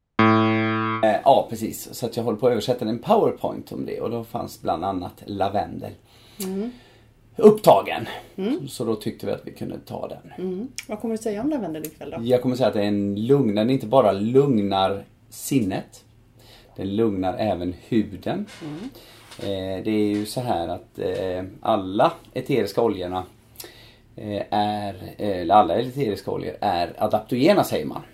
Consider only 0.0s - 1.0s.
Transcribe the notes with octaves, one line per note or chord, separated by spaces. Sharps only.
A2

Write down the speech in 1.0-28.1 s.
ja precis, så att jag håller på att översätta en powerpoint om det och då fanns bland annat lavendel upptagen. Så då tyckte vi att vi kunde ta den. Mm. Vad kommer du säga om lavendel ikväll då? Jag kommer säga att det är en lugn, den inte bara lugnar sinnet. Den lugnar även huden. Eh, det är ju så här att eh, alla eteriska oljorna eh, är, eller alla eteriska oljor är adaptogena säger man.